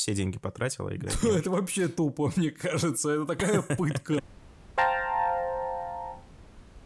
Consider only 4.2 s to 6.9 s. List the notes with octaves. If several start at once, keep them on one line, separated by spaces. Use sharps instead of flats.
C5 F5 G5 A5 A#5